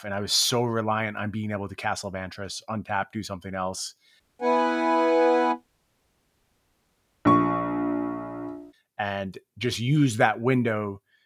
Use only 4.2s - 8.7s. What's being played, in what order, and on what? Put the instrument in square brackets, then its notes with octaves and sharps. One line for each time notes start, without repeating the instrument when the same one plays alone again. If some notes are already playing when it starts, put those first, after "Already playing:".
[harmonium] B3 E4 B4 F#5 G#5
[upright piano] A#1 C#6